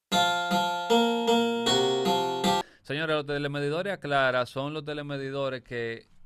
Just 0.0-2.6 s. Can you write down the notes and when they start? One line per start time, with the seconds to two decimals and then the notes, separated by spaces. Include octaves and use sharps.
0.12 F3 F4
0.51 F3
0.90 A#3
1.28 A#3
1.66 C3 F#4
2.05 F3
2.44 F3 G4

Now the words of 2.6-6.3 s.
Señores, los telemedidores Aclara son los telemedidores que